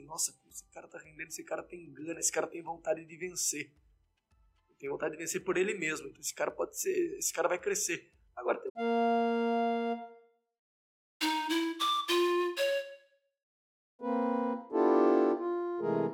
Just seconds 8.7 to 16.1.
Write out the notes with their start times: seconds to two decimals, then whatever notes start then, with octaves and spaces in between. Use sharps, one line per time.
8.78 A#3 F5
11.21 D#4
11.50 E4
11.80 D6
12.08 F4
12.57 C#5
14.02 A#3 C4 B4
14.72 B3 D4 E4 F4 G4 A4
15.38 F4
15.81 C3 E3 G#3 A3 G#4 A#4